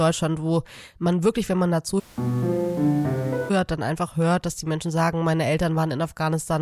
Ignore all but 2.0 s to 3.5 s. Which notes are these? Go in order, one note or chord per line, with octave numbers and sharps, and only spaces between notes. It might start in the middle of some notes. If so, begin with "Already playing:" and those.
B2
F3
D3
C3
B4